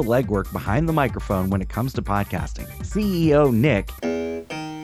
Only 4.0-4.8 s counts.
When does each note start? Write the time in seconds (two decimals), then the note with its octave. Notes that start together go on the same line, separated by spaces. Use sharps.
4.03 E2
4.50 D#3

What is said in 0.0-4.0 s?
legwork behind the microphone when it comes to podcasting. CEO Nick